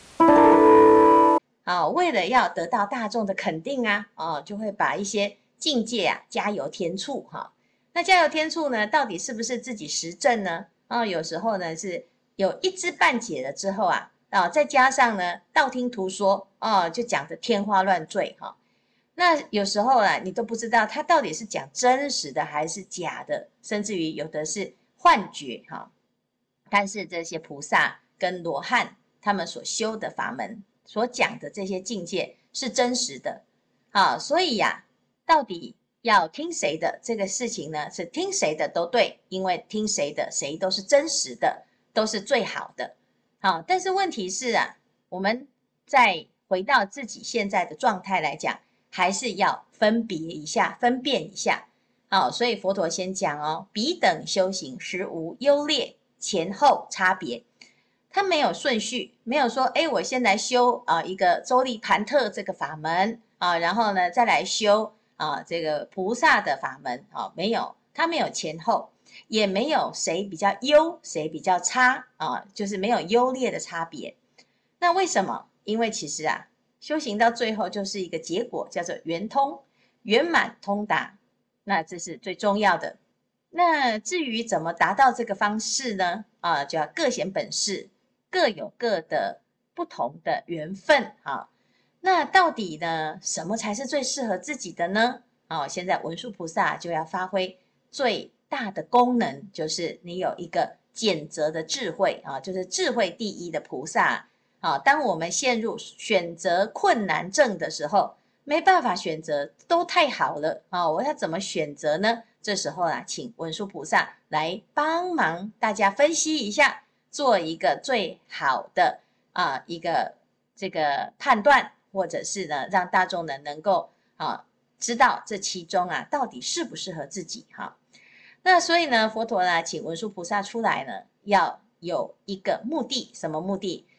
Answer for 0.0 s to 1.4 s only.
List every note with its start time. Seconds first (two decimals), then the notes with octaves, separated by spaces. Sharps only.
0.20 E4
0.28 D4
0.36 A#4
0.44 A4
0.52 B4